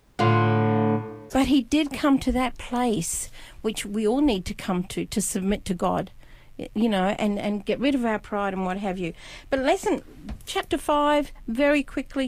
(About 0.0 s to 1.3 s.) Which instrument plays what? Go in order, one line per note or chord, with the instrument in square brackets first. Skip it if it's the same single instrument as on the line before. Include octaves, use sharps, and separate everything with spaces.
[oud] A2 D3 F4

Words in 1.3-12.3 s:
But he did come to that place which we all need to come to, to submit to God, you know, and, and get rid of our pride and what have you. But lesson, chapter 5, very quickly,